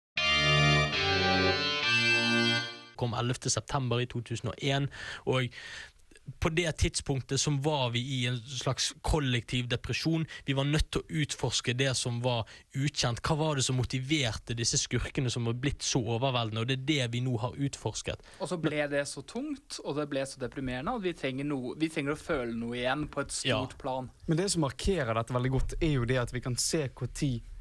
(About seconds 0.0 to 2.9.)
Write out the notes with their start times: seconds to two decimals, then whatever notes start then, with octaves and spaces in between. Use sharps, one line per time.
0.18 D2 F4 D#5 D6
0.93 F#2 D3 G4
1.83 A#2 D4 G6